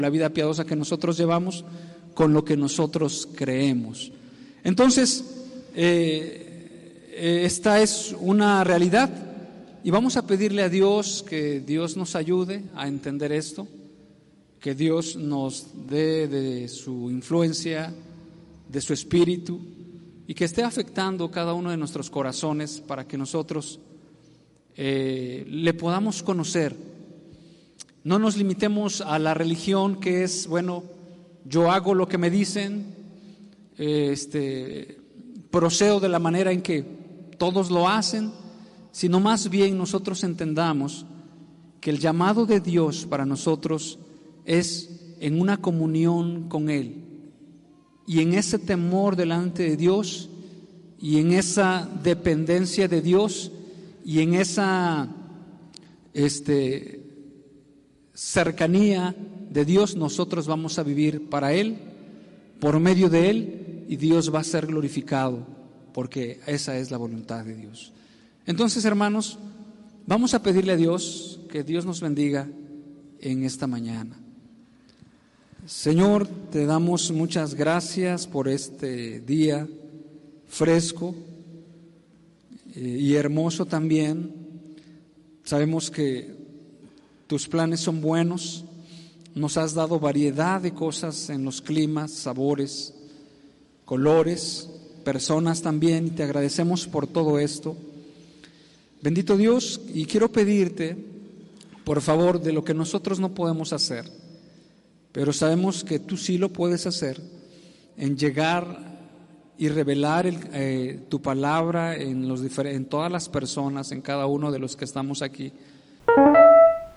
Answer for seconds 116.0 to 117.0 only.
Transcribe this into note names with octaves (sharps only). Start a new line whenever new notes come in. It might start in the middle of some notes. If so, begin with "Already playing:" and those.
A#4
C#4
D4
E5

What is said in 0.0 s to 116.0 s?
la vida piadosa que nosotros llevamos con lo que nosotros creemos. Entonces, eh, esta es una realidad y vamos a pedirle a Dios que Dios nos ayude a entender esto que Dios nos dé de su influencia, de su espíritu, y que esté afectando cada uno de nuestros corazones para que nosotros eh, le podamos conocer. No nos limitemos a la religión que es, bueno, yo hago lo que me dicen, este, procedo de la manera en que todos lo hacen, sino más bien nosotros entendamos que el llamado de Dios para nosotros es en una comunión con Él. Y en ese temor delante de Dios y en esa dependencia de Dios y en esa este, cercanía de Dios nosotros vamos a vivir para Él, por medio de Él, y Dios va a ser glorificado, porque esa es la voluntad de Dios. Entonces, hermanos, vamos a pedirle a Dios que Dios nos bendiga en esta mañana. Señor, te damos muchas gracias por este día fresco eh, y hermoso también. Sabemos que tus planes son buenos, nos has dado variedad de cosas en los climas, sabores, colores, personas también, te agradecemos por todo esto. Bendito Dios, y quiero pedirte, por favor, de lo que nosotros no podemos hacer pero sabemos que tú sí lo puedes hacer en llegar y revelar eh, tu palabra en, los en todas las personas, en cada uno de los que estamos aquí.